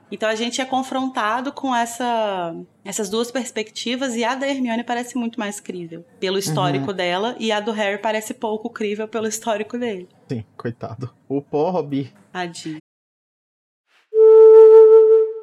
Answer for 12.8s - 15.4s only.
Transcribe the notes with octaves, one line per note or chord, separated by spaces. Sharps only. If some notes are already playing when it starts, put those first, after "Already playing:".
A4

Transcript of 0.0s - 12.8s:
Então a gente é confrontado com essa, essas duas perspectivas e a da Hermione parece muito mais crível pelo histórico dela e a do Harry parece pouco crível pelo histórico dele. Sim, coitado. O Pob. Tadinho.